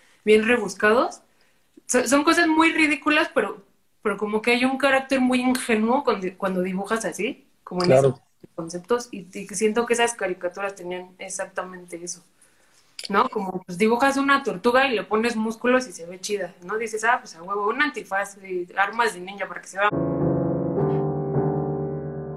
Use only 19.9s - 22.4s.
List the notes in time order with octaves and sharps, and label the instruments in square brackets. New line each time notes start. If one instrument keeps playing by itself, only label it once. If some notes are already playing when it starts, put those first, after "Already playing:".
Already playing: [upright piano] F#1 E2 C#3 F3
F#1 E2 C#3 F3
D#2 D3 G3
D#2 D3 G3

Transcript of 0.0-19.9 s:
bien rebuscados. son cosas muy ridículas, pero, pero como que hay un carácter muy ingenuo cuando, dibujas así, como en esos conceptos, y, siento que esas caricaturas tenían exactamente eso. ¿No? Como pues dibujas una tortuga y le pones músculos y se ve chida, ¿no? Dices, ah, pues a huevo, un antifaz y armas de ninja para que se vea